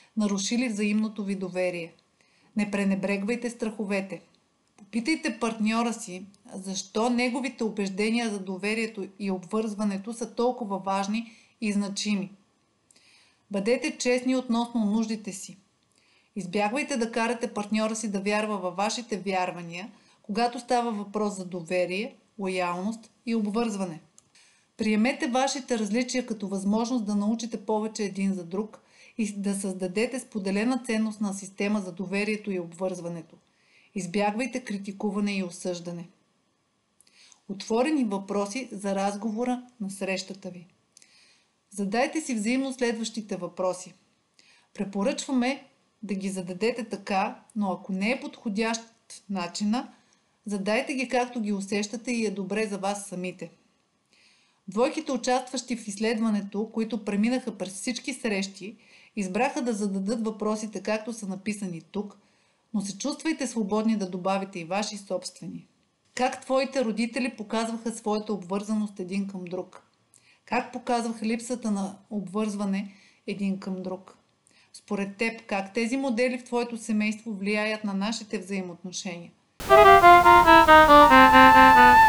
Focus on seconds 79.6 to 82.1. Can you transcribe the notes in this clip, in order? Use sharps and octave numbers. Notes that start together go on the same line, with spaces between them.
G4 E5
G#4
G4 F5
F4 F5
F4 A#5
E4 A#5
D#4 A#5
D4
A#5
C4
A5
C4
C4
B3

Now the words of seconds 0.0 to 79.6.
нарушили взаимното ви доверие. Не пренебрегвайте страховете. Попитайте партньора си, защо неговите убеждения за доверието и обвързването са толкова важни и значими. Бъдете честни относно нуждите си. Избягвайте да карате партньора си да вярва във вашите вярвания, когато става въпрос за доверие, лоялност и обвързване. Приемете вашите различия като възможност да научите повече един за друг и да създадете споделена ценностна система за доверието и обвързването– Избягвайте критикуване и осъждане. Отворени въпроси за разговора на срещата ви. Задайте си взаимно следващите въпроси. Препоръчваме да ги зададете така, но ако не е подходящ начина, задайте ги както ги усещате и е добре за вас самите. Двойките, участващи в изследването, които преминаха през всички срещи, избраха да зададат въпросите както са написани тук– но се чувствайте свободни да добавите и ваши собствени. Как твоите родители показваха своята обвързаност един към друг? Как показваха липсата на обвързване един към друг? Според теб, как тези модели в твоето семейство влияят на нашите взаимоотношения?